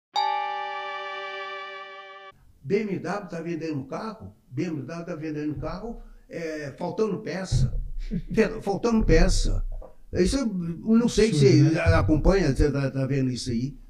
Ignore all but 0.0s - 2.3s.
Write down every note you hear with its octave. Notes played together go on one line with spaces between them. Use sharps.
G4 D5 G#5 A5